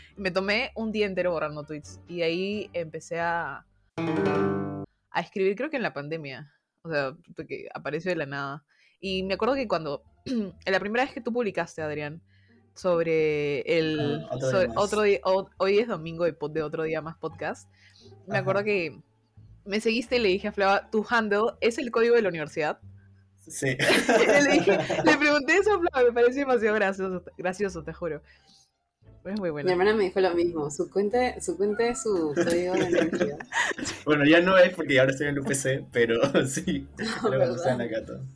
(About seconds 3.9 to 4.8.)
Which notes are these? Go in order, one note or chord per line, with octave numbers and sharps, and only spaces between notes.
E3
D#3
G2
D3
G2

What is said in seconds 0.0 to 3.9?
Me tomé un día entero borrando tweets, y ahí empecé a,